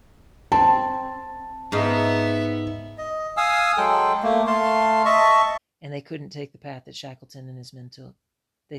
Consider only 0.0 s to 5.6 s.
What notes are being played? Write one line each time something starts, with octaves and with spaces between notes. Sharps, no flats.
C4 A5
G#2 B3 D#4 E5 F5
D#5
F5 G#5 D#6 E6
F#3 G#3 A4 G5
A3 A#3
A3 F5 A5 C6
D#5 E5 A5 C#6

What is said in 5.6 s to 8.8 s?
And they couldn't take the path that Shackleton and his men took. They